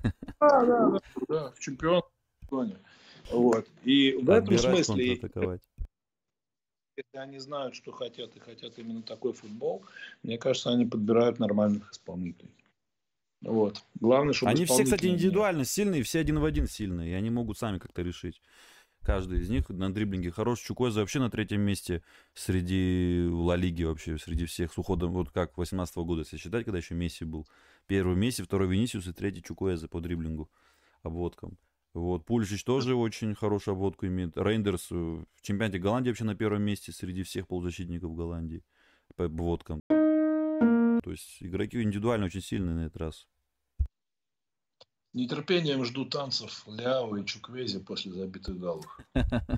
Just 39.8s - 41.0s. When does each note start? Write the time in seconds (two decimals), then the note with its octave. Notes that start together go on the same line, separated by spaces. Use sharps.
39.90 D#4
40.61 A#3